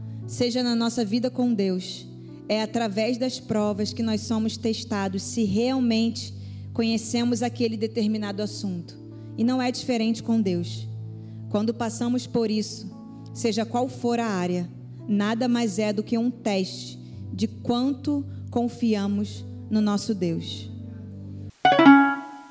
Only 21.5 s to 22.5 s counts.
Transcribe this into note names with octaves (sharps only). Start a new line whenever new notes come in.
F#5
C#5
E4
C#4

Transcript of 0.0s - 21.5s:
seja na nossa vida com Deus. É através das provas que nós somos testados se realmente conhecemos aquele determinado assunto. E não é diferente com Deus. Quando passamos por isso, seja qual for a área, nada mais é do que um teste de quanto confiamos no nosso Deus.